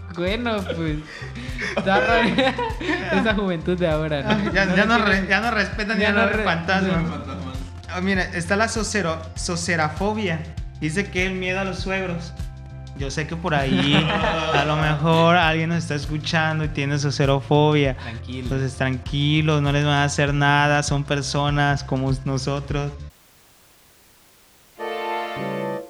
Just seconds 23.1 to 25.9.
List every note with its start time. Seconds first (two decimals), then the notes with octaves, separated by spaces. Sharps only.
24.79 A3 F4 A4 A#4 D5 D#5 F#5
25.36 C#3 G3 E4 B4 C#5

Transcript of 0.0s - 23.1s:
bueno, pues. Esa juventud de ahora, ¿no? Ya, No ya, no, re- ya no respetan ya no re- fantasmas. Ah, mira, está la sociero, socerafobia. Dice que el miedo a los suegros. Yo sé que por ahí a lo mejor alguien nos está escuchando y tiene socerofobia. Tranquilo. Entonces tranquilos, no les van a hacer nada, son personas como nosotros.